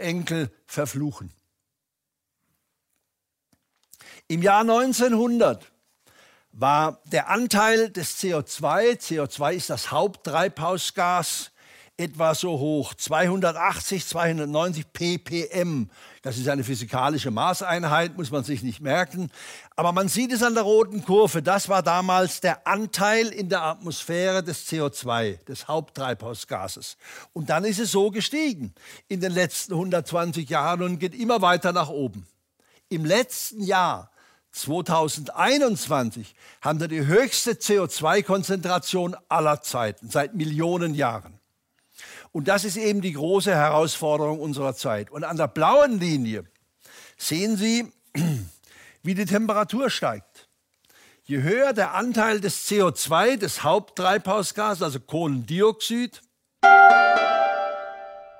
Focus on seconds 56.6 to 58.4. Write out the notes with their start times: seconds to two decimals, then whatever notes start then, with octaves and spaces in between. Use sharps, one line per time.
56.63 G4 F5
56.90 D5 F5
57.16 D5 E5 G5